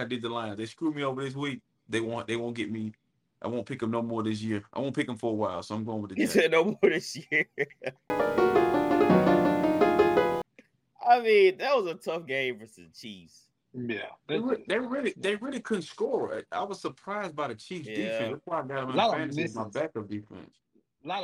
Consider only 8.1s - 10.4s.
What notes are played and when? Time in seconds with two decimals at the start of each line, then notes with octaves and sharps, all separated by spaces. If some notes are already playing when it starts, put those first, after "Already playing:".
Already playing: D4 D#4 G#4 B4
8.19 A#4 D5
8.38 F#4 A#4
8.55 F4 G#4
8.74 D4
8.91 D4 F4
9.01 G#4
9.09 F#2 D#3 F#3 B3 D#4 F#4
9.26 D4 F4
9.45 D4
9.63 D#4
9.81 F4 G#4
9.99 F4 G#4
10.17 G#4 B4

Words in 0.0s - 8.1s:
I did the Lions. They screwed me over this week. They want. They won't get me. I won't pick them no more this year. I won't pick them for a while. So I'm going with the. He said no more this year.